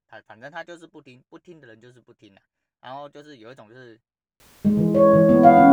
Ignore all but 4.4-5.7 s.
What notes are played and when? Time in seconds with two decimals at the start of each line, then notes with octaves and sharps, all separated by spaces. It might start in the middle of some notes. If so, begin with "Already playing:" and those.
4.65 G#3
4.77 E3
4.95 C#5
5.13 E3
5.29 B3
5.43 F5
5.57 C#4